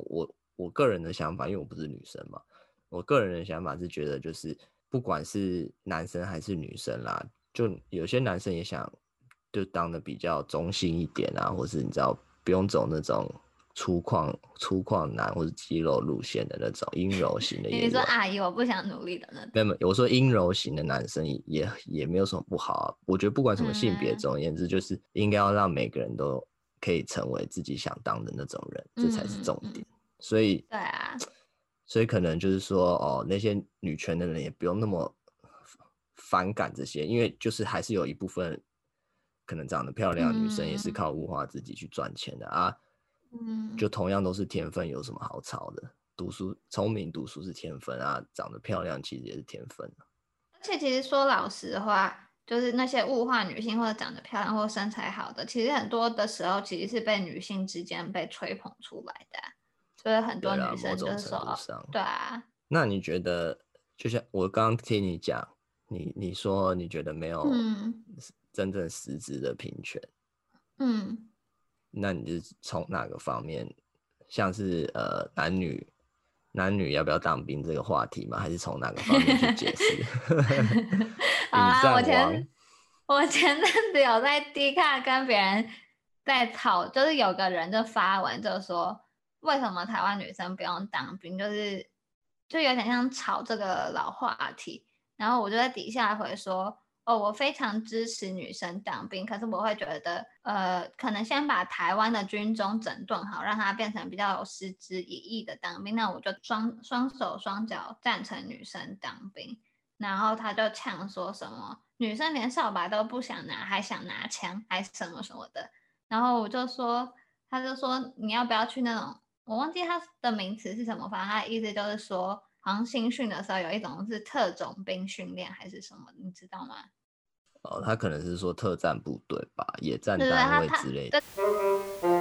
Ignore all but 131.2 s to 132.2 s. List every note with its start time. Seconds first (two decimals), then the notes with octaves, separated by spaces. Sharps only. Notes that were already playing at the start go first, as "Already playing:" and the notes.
131.37 G3
131.43 G#3
131.58 G3
132.03 F3